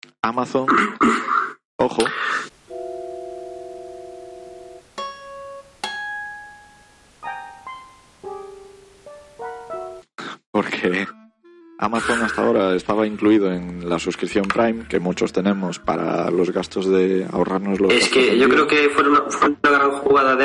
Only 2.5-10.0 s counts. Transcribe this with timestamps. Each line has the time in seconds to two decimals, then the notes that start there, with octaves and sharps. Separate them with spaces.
2.68 F4 F#4 B4 E5 F5
4.98 C#5
5.84 G#5
7.23 G5 G#5 A#5 D#6
7.67 C6
8.24 G4 G#4
9.06 D5
9.39 A#4 F#5 B5
9.70 F#4 E5